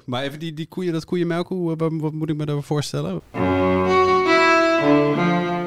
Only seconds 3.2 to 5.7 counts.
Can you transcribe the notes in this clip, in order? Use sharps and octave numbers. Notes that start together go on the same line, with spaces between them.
F#2
F#4
E4
D3
F3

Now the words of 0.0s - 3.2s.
Maar even die, die koeien, dat koeienmelk, hoe, wat, wat moet ik me daarvoor voorstellen?